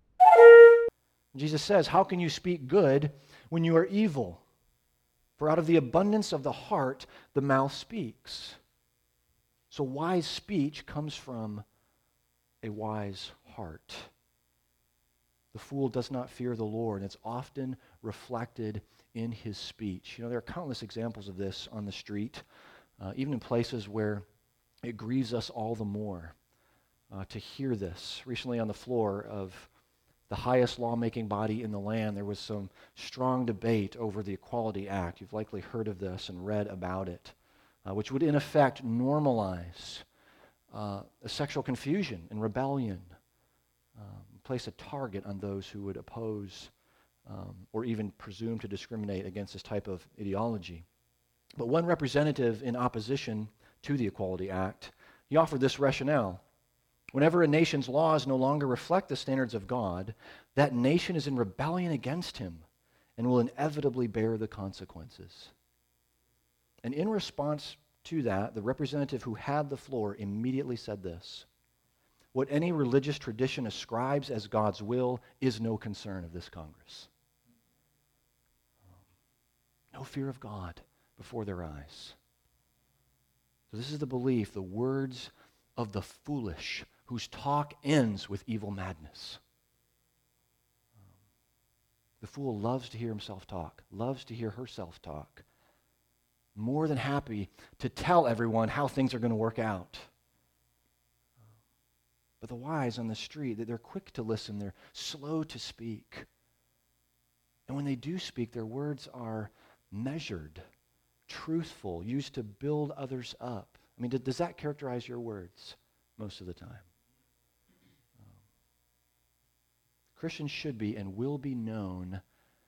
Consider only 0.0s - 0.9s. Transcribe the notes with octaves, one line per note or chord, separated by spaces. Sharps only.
F#5
A5
F5
A#4